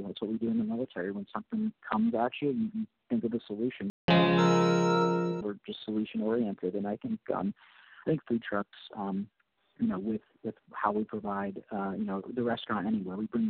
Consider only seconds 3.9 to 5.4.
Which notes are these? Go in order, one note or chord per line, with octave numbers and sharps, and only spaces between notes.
C#3 F3 G#3
A#4 E6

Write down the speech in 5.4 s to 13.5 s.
We're just solution oriented, and I think um, I think food trucks. Um, you know, with with how we provide, uh, you know, the restaurant anywhere, we bring